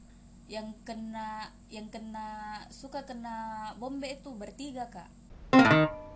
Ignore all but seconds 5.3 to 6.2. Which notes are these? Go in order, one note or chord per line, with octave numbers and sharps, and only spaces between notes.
C4
A#3
A2
D#3